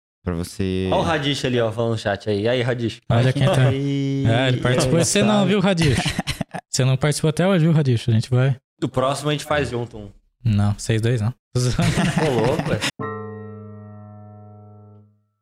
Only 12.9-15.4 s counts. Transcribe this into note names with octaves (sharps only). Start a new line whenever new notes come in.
G#2 A4 C6 D6 E6 A#6